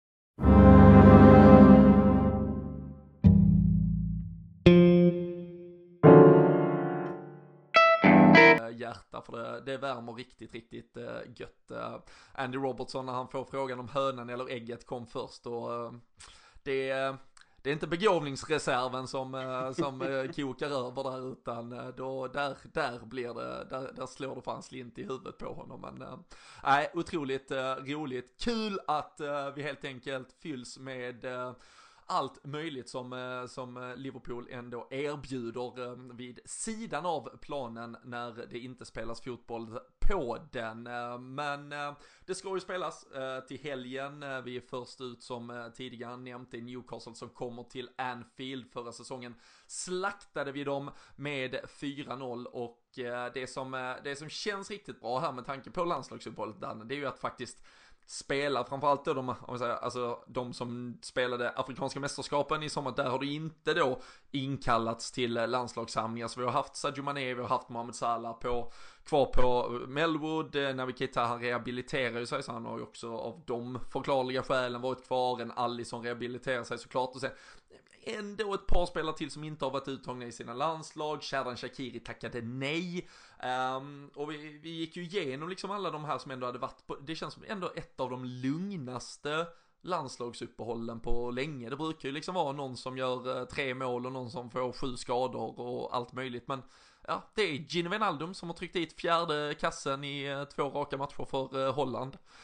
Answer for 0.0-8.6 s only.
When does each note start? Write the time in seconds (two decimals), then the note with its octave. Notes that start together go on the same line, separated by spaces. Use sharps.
0.40 G1 D2 G3 G#3 C4
3.24 A1 F#2 E3 G3
4.66 F3
6.03 D3 D#3 F3 F#3 C#4 D4
7.76 E5
8.04 E2 G2
8.35 E4 A#4